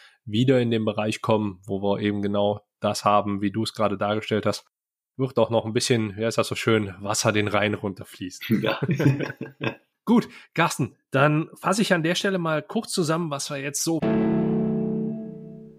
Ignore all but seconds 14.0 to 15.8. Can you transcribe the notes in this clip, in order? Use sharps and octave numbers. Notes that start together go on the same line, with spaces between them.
D#3 F#3 A3 E4